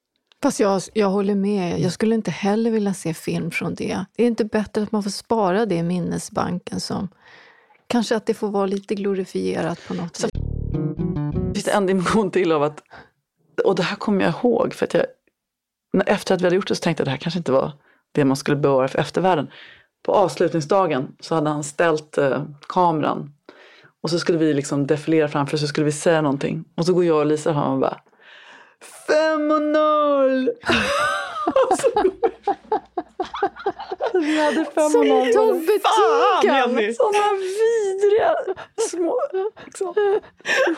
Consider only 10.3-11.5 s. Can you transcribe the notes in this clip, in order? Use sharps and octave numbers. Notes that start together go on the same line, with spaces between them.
D1
D3 D#3 F3
A1 E3 F#3
D3
A1 E2 B2 F#3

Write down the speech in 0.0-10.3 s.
Fast jag, jag håller med. Jag skulle inte heller vilja se film från det. Det är inte bättre att man får spara det i minnesbanken som Kanske att det får vara lite glorifierat på något så vis.